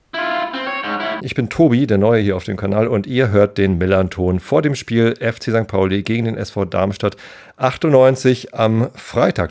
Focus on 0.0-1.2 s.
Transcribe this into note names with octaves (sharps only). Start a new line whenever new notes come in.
E4 F4
C4
C#5
G#2
A2 E4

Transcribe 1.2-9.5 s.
Ich bin Tobi, der Neue hier auf dem Kanal, und ihr hört den Millanton vor dem Spiel FC St. Pauli gegen den SV Darmstadt 98 am Freitag.